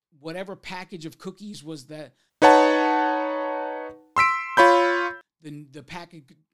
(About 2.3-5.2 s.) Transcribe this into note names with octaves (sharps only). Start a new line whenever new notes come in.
D#4 B4 C#5 F#5 A5 C#6
C6 E6 B6 D7
F4 C#5 B5 G6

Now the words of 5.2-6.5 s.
the the package